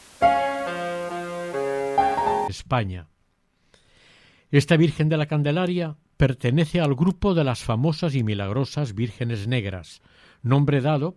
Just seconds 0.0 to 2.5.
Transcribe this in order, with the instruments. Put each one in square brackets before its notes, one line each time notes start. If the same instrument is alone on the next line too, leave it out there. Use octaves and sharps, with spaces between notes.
[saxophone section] C#4 [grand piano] F5
[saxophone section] F3
F3
C#3
[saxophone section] C#3 [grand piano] G5
[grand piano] A#5
A5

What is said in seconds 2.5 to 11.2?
España. Esta Virgen de la Candelaria pertenece al grupo de las famosas y milagrosas vírgenes negras, nombre dado